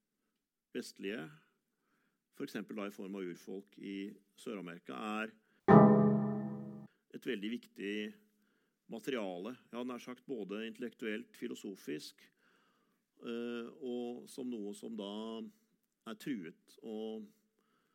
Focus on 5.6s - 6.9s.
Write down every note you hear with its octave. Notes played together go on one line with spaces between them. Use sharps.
C#3 E3 G#3 A3 G4